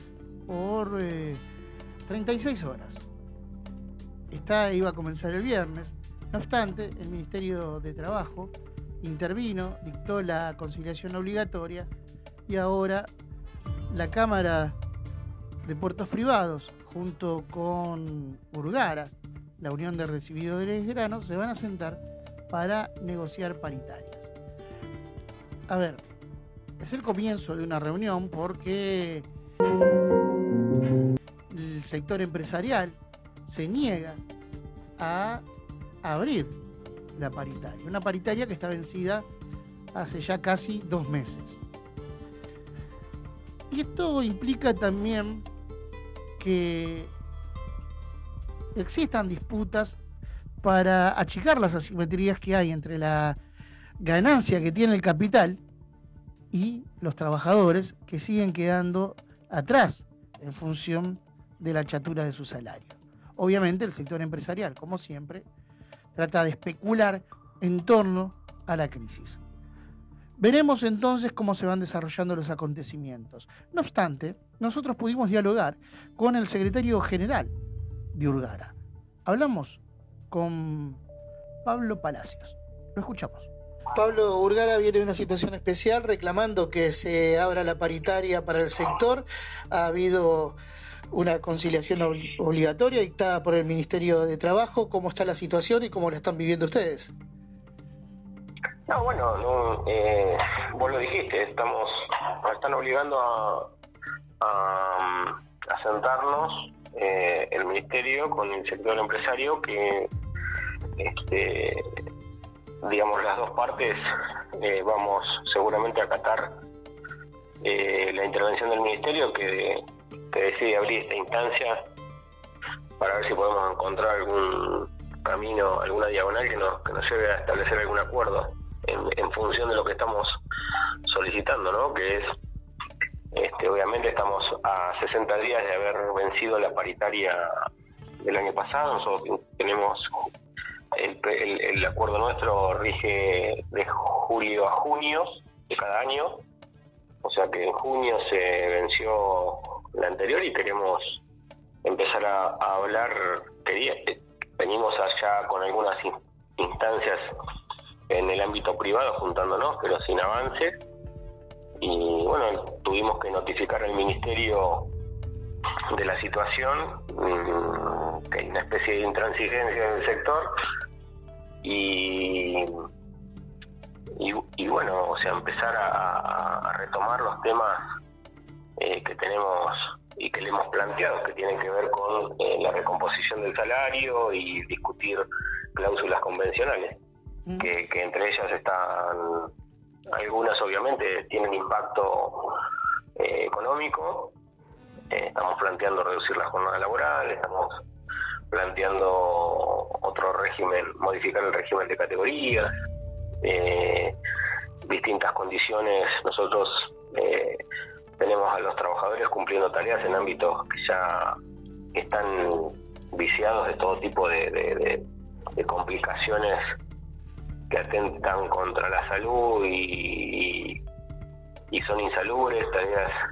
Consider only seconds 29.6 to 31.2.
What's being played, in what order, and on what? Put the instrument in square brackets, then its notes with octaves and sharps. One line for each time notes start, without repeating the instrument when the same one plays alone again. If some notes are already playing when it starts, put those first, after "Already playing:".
Already playing: [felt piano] F#3 [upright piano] A#4
[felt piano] F#3
[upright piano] C5
[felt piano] F#3
[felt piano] C4 [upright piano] A#4
[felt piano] F#3
A#2
C3
C3